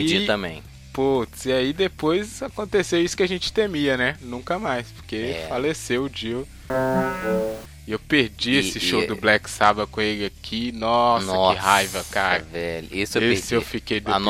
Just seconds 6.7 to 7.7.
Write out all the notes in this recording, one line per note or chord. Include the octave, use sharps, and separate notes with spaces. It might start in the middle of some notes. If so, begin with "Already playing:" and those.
Already playing: C3
F#3
A2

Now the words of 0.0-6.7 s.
perdi também. Putz, e aí depois aconteceu isso que a gente temia, né? Nunca mais, porque É. faleceu o Dio.